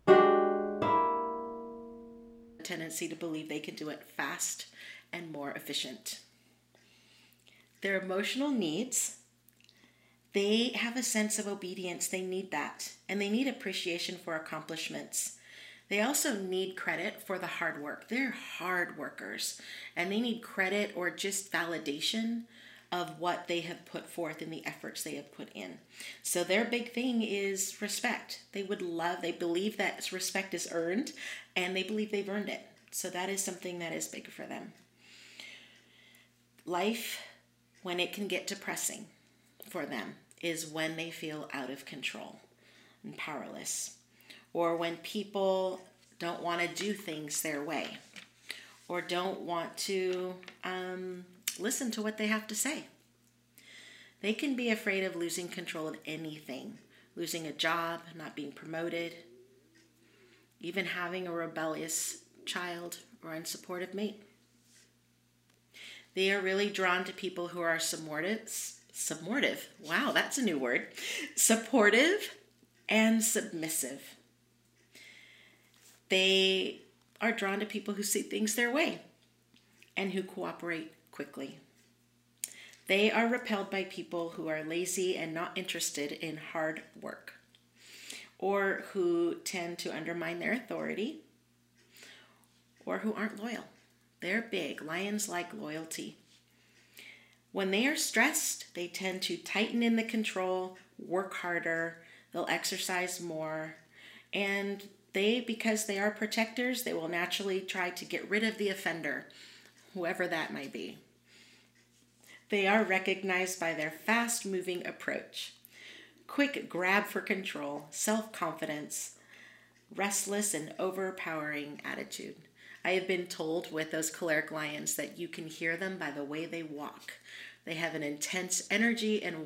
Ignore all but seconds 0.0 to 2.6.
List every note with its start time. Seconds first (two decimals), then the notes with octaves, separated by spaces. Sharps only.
0.07 G#3 D4 F#4 G4
0.82 A#3 E4 E5